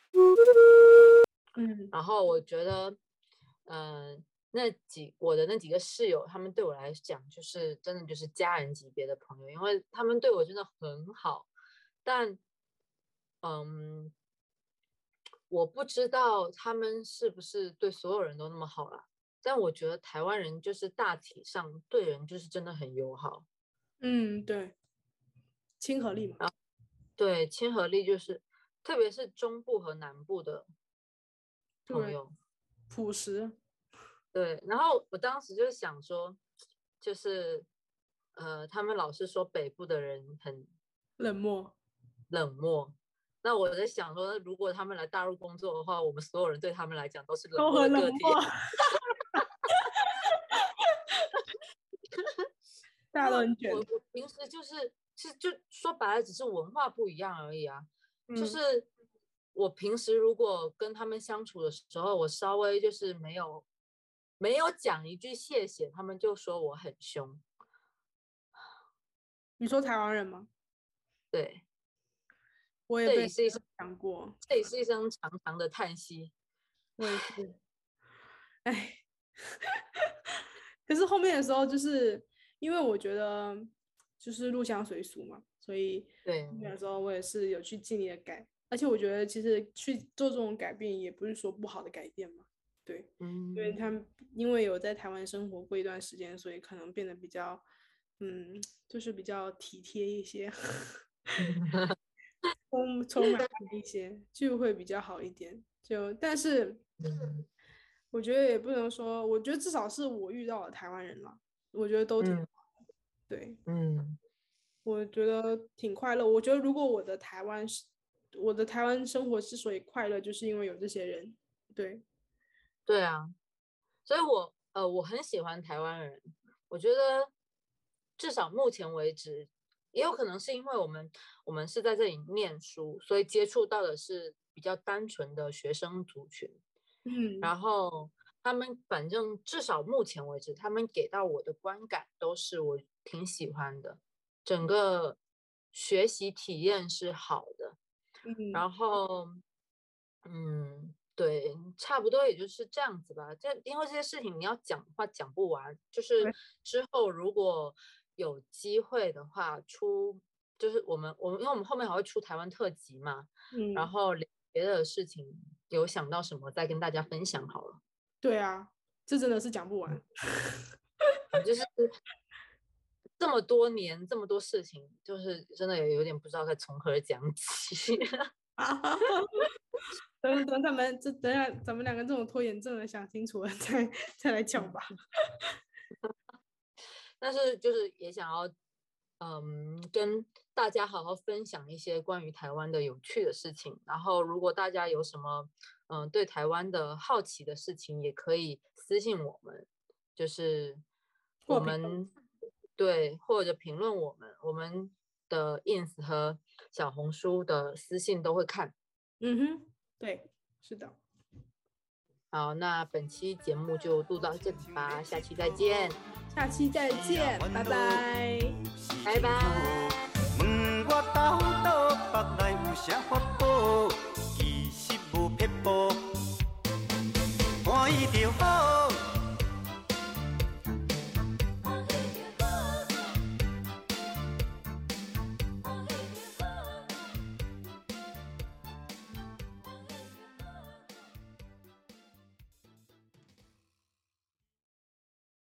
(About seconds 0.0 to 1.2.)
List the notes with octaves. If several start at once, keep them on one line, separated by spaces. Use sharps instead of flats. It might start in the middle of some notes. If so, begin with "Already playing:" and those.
F#4
A#4
B4
A#4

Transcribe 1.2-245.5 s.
嗯，然后我觉得，嗯。那几我的那几个室友，他们对我来讲就是真的就是家人级别的朋友，因为他们对我真的很好。但，嗯，我不知道他们是不是对所有人都那么好了。但我觉得台湾人就是大体上对人就是真的很友好。嗯，对，亲和力嘛。对，亲和力就是，特别是中部和南部的朋友，朴实。对，然后我当时就想说，就是，呃，他们老是说北部的人很冷漠，冷漠。那我在想说，如果他们来大陆工作的话，我们所有人对他们来讲都是冷漠的个体。大家都很卷。我我平时就是，其实就说白了，只是文化不一样而已啊。就是我平时如果跟他们相处的时候，我稍微就是没有。没有讲一句谢谢，他们就说我很凶。你说台湾人吗？对，我也被讲过。这也是一声长长的叹息。我也是。哎，可是后面的时候，就是因为我觉得就是入乡随俗嘛，所以对那时候我也是有去尽力的改。而且我觉得其实去做这种改变，也不是说不好的改变嘛。对，嗯，因为他们因为有在台湾生活过一段时间，所以可能变得比较，嗯，就是比较体贴一些，充充满一些，就会比较好一点。就但是，我觉得也不能说，我觉得至少是我遇到了台湾人了，我觉得都挺好的。对，嗯，我觉得挺快乐。我觉得如果我的台湾是我的台湾生活之所以快乐，就是因为有这些人。对。对啊，所以我呃我很喜欢台湾人，我觉得至少目前为止，也有可能是因为我们我们是在这里念书，所以接触到的是比较单纯的学生族群，嗯，然后他们反正至少目前为止，他们给到我的观感都是我挺喜欢的，整个学习体验是好的，嗯，然后嗯。对，差不多也就是这样子吧。这因为这些事情你要讲的话讲不完，就是之后如果有机会的话出，就是我们我们因为我们后面还会出台湾特辑嘛，嗯，然后别的事情有想到什么再跟大家分享好了。对啊，这真的是讲不完，就是这么多年这么多事情，就是真的也有点不知道该从何讲起。等等，他们这等下咱们两个这种拖延症的想清楚了 再再来讲吧。但是就是也想要，嗯，跟大家好好分享一些关于台湾的有趣的事情。然后如果大家有什么嗯对台湾的好奇的事情，也可以私信我们，就是我们对或者评论我们，我们 的 ins 和 小红书的私信都会看。嗯哼。对，是的。好，那本期节目就录到这里吧，下期再见，下期再见，拜拜，拜拜。问我到倒腹内有啥法宝？其实无撇步，欢喜就好。